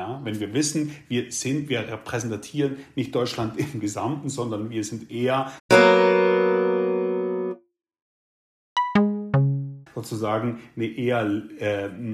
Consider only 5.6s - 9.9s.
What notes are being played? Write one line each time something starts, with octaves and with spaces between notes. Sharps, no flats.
F#3 A#3 B3
B5
G#3
C#3